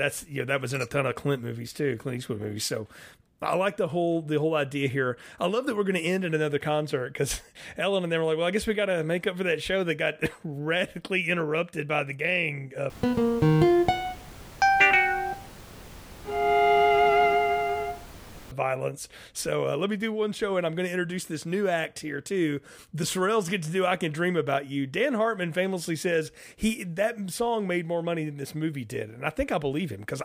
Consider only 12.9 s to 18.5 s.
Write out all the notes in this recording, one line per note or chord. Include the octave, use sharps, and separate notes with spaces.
B3
A#3
D#3
F4
F#5
G5
D4 G4
F#4
G#4 F5